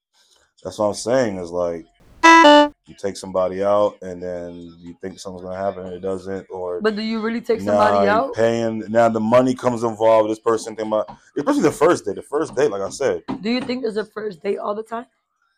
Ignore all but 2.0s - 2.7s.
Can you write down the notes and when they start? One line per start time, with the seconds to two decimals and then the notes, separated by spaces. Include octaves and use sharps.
2.24 E4
2.44 D4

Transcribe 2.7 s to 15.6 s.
you take somebody out and then you think something's gonna happen and it doesn't, or But do you really take somebody out? paying. Now the money comes involved. This person think about, especially the first day. The first date, like I said, Do you think there's a first date all the time?